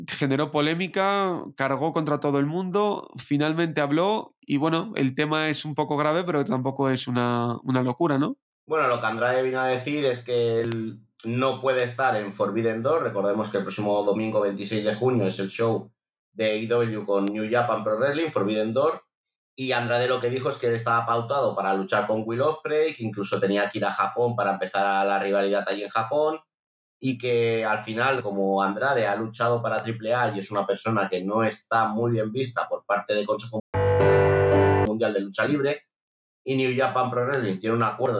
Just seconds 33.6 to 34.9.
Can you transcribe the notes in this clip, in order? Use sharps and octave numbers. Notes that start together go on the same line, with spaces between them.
G1
G2 D3 G3 D4
G1
G2 D3 G3 D4